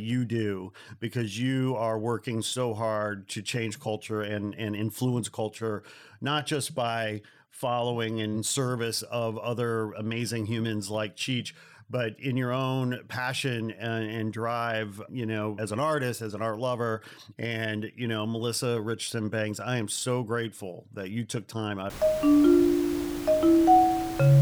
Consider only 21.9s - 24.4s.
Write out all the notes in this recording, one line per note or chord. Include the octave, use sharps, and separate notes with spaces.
D#5
D4
F4
D#5
E4
F#5
C#3